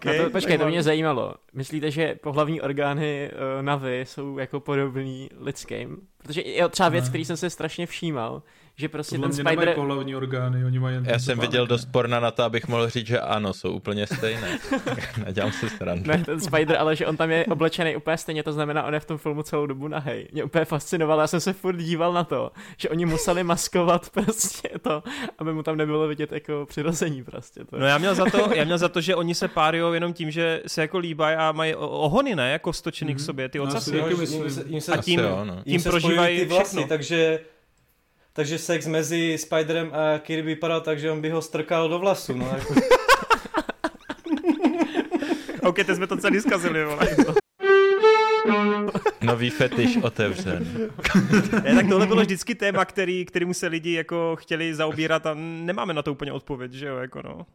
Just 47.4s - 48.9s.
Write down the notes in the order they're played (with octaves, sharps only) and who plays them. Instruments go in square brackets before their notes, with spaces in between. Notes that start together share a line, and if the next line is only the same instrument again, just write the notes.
[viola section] G4
A4
G#3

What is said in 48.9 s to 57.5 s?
Nový fetiš otevřen. ne, tak tohle bylo vždycky téma, který, kterýmu se lidi jako chtěli zaobírat a nemáme na to úplně odpověď, že jo, jako no.